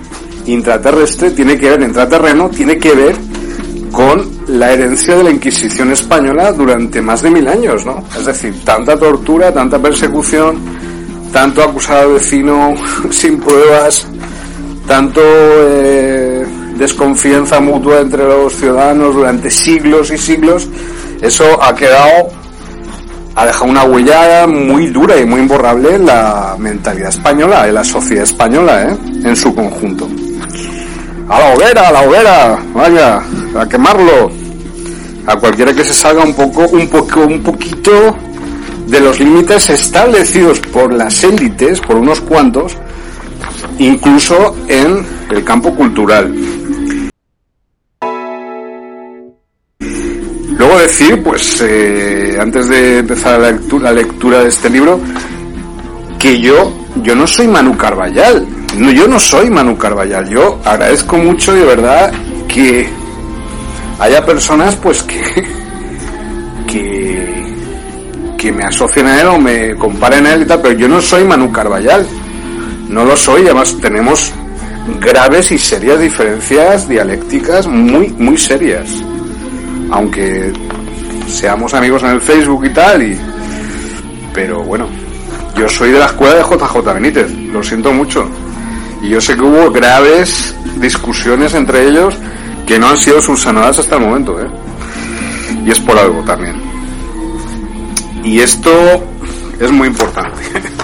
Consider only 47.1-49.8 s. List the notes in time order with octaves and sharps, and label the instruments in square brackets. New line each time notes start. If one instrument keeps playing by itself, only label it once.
[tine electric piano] B3 F#4 D5 [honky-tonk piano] A4 E5 G#5 [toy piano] B5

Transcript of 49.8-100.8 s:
Luego decir, pues eh, antes de empezar la lectura, la lectura de este libro, que yo, yo no soy Manu Carballal. No, yo no soy Manu Carballal. Yo agradezco mucho de verdad que haya personas pues que, que, que me asocien a él o me comparen a él y tal, pero yo no soy Manu Carballal. No lo soy, además tenemos graves y serias diferencias dialécticas muy, muy serias aunque seamos amigos en el Facebook y tal, pero bueno, yo soy de la escuela de JJ Benítez, lo siento mucho. Y yo sé que hubo graves discusiones entre ellos que no han sido subsanadas hasta el momento, ¿eh? Y es por algo también. Y esto es muy importante.